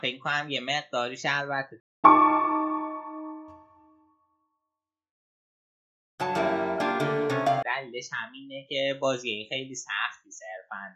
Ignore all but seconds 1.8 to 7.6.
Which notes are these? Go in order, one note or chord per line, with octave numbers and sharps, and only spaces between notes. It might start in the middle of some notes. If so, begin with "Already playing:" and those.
D#4 A5 C#6 D6
G2 F#3 A5
F#2 G3 A#3 E4
A#3 D4 F4 G4
D3 A3 A#3
C3 C#4
C4 D5 F5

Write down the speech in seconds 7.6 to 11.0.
دلیلش همینه که بازی خیلی سختی صرفا